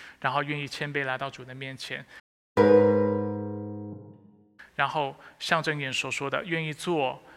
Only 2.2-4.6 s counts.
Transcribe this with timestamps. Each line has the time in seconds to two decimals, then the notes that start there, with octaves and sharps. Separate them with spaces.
2.57 G#2 A#4 B4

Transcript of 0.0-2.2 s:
然后愿意谦卑来到主的面前，